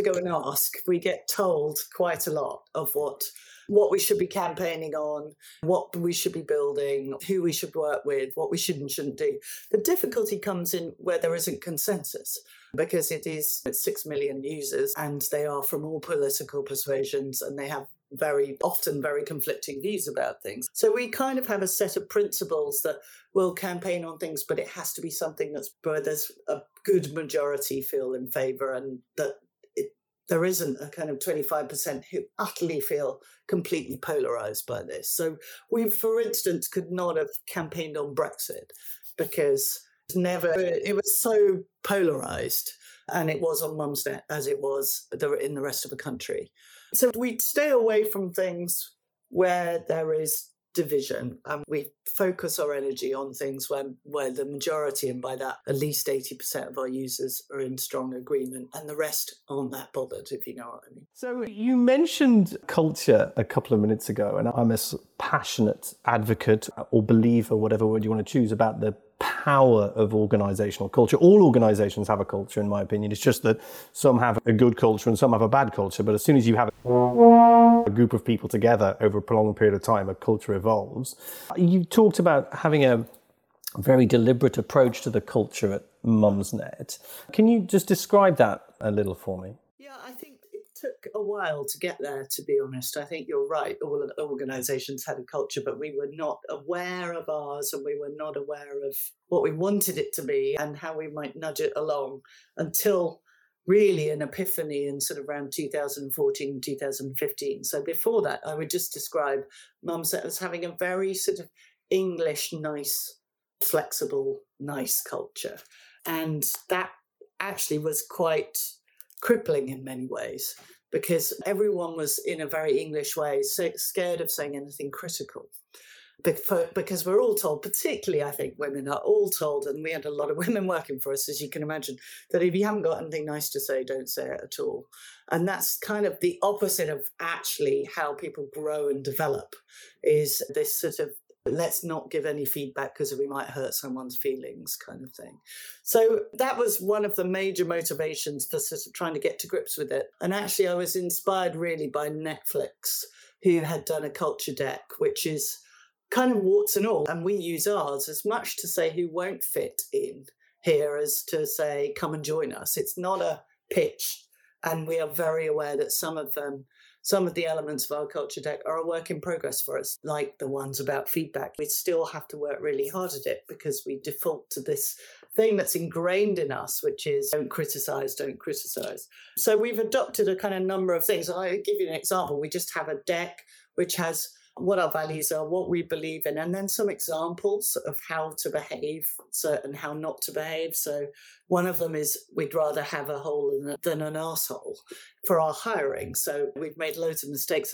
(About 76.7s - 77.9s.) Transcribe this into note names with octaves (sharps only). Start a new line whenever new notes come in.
B2
A#3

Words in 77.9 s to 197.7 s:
a group of people together over a prolonged period of time, a culture evolves. You talked about having a very deliberate approach to the culture at Mumsnet. Can you just describe that a little for me? Yeah, I took a while to get there, to be honest. I think you're right. All organizations had a culture, but we were not aware of ours and we were not aware of what we wanted it to be and how we might nudge it along until really an epiphany in sort of around 2014, 2015. So before that, I would just describe Mumsnet as having a very sort of English, nice, flexible, nice culture. And that actually was quite crippling in many ways because everyone was in a very English way scared of saying anything critical. Because we're all told, particularly I think women are all told, and we had a lot of women working for us, as you can imagine, that if you haven't got anything nice to say, don't say it at all. And that's kind of the opposite of actually how people grow and develop, is this sort of let's not give any feedback because we might hurt someone's feelings kind of thing. So that was one of the major motivations for sort of trying to get to grips with it. And actually i was inspired really by netflix who had done a culture deck which is kind of warts and all. And we use ours as much to say who won't fit in here as to say come and join us. It's not a pitch. And we are very aware that some of them some of the elements of our culture deck are a work in progress for us, like the ones about feedback. We still have to work really hard at it because we default to this thing that's ingrained in us, which is don't criticize, don't criticize. So we've adopted a kind of number of things. I'll give you an example. We just have a deck which has what our values are, what we believe in, and then some examples of how to behave so, and how not to behave. So, one of them is we'd rather have a hole than, an asshole for our hiring. So, we've made loads of mistakes